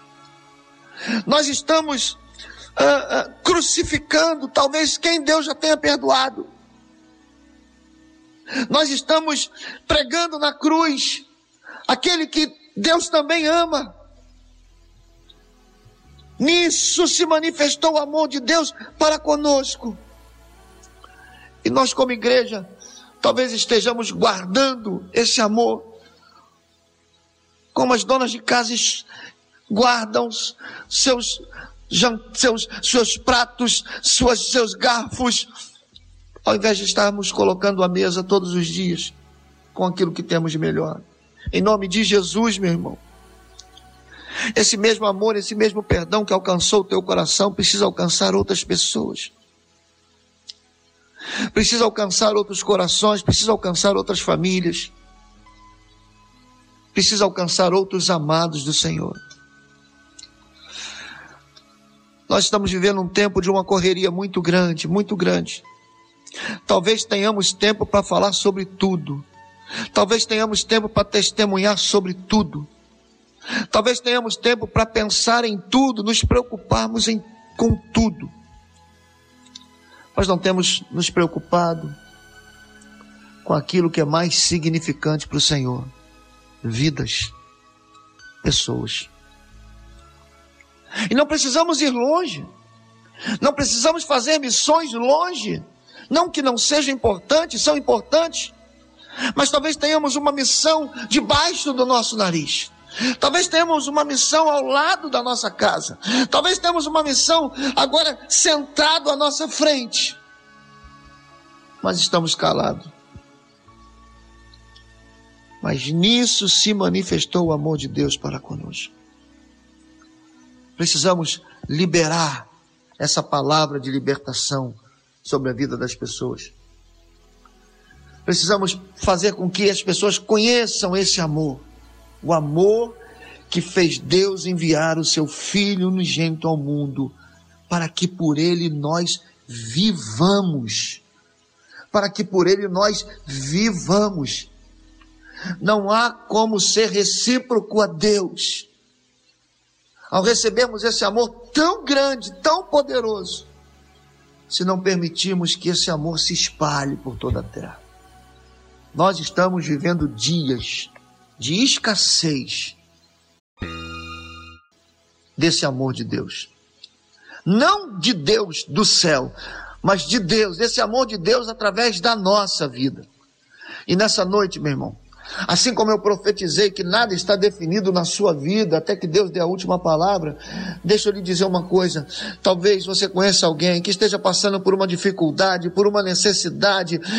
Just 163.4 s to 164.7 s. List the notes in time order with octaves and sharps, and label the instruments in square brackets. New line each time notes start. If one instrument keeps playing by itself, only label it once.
[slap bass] E2 [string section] D#6 F6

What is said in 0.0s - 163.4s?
Nós estamos uh, uh, crucificando talvez quem Deus já tenha perdoado. Nós estamos pregando na cruz aquele que Deus também ama. Nisso se manifestou o amor de Deus para conosco. E nós, como igreja, talvez estejamos guardando esse amor, como as donas de casa guardam seus, seus, seus pratos, suas, seus garfos, ao invés de estarmos colocando a mesa todos os dias com aquilo que temos de melhor. Em nome de Jesus, meu irmão. Esse mesmo amor, esse mesmo perdão que alcançou o teu coração precisa alcançar outras pessoas precisa alcançar outros corações, precisa alcançar outras famílias, precisa alcançar outros amados do Senhor. Nós estamos vivendo um tempo de uma correria muito grande, muito grande. Talvez tenhamos tempo para falar sobre tudo. Talvez tenhamos tempo para testemunhar sobre tudo. Talvez tenhamos tempo para pensar em tudo, nos preocuparmos em, com tudo. Nós não temos nos preocupado com aquilo que é mais significante para o Senhor: vidas, pessoas. E não precisamos ir longe, não precisamos fazer missões longe. Não que não sejam importantes, são importantes, mas talvez tenhamos uma missão debaixo do nosso nariz. Talvez tenhamos uma missão ao lado da nossa casa. Talvez tenhamos uma missão agora sentado à nossa frente. Mas estamos calados. Mas nisso se manifestou o amor de Deus para conosco. Precisamos liberar essa palavra de libertação sobre a vida das pessoas. Precisamos fazer com que as pessoas conheçam esse amor, o amor que fez Deus enviar o seu Filho unigênito ao mundo, para que por ele nós vivamos. Para que por ele nós vivamos. Não há como ser recíproco a Deus. Ao recebermos esse amor tão grande, tão poderoso, se não permitirmos que esse amor se espalhe por toda a terra. Nós estamos vivendo dias de escassez